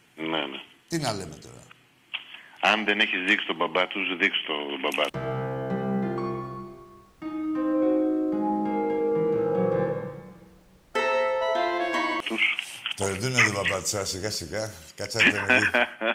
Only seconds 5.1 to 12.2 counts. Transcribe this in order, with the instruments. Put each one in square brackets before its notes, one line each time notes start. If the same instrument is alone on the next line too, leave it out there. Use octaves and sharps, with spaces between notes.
[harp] C2
G3
F4
C#6
D#4
C4
F#4
G#3
A#3
A#3
E3
A#1
F#3
D2
[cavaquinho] A4 A#5 [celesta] C5 A6 B6 [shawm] E5
[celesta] E5 [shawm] B5
[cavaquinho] F4 [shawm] C5
[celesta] E4 F5 [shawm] C#5
[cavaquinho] D#4 B5 C#6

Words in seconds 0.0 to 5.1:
Ναι, ναι. Τι να λέμε τώρα. Αν δεν έχεις δείξει τον μπαμπά τους, δείξει τον μπαμπά